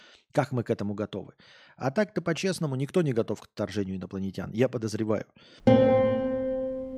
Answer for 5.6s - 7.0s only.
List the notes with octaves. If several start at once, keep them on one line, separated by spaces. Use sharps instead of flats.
C4